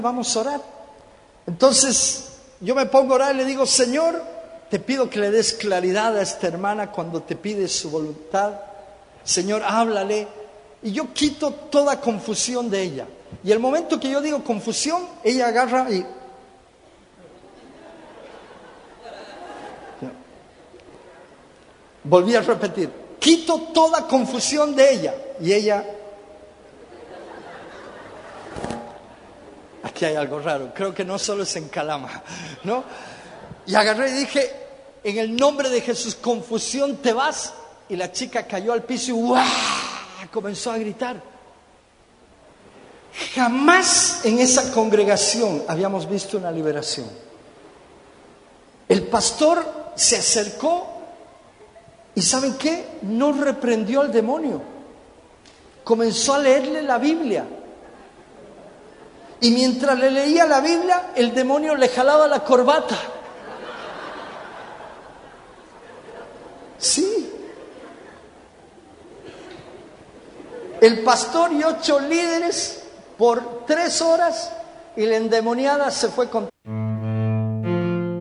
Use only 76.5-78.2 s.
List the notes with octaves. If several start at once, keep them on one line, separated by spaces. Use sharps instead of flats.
A2
A2
F3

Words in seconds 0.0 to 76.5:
vamos a orar. Entonces yo me pongo a orar y le digo, Señor, te pido que le des claridad a esta hermana cuando te pide su voluntad. Señor, háblale. Y yo quito toda confusión de ella. Y el momento que yo digo confusión, ella agarra y... Volví a repetir, quito toda confusión de ella. Y ella... Aquí hay algo raro, creo que no solo es en Calama, ¿no? Y agarré y dije, en el nombre de Jesús, confusión, te vas. Y la chica cayó al piso y ¡guau! comenzó a gritar. Jamás en esa congregación habíamos visto una liberación. El pastor se acercó y ¿saben qué? No reprendió al demonio. Comenzó a leerle la Biblia. Y mientras le leía la Biblia, el demonio le jalaba la corbata. Sí. El pastor y ocho líderes por tres horas y la endemoniada se fue con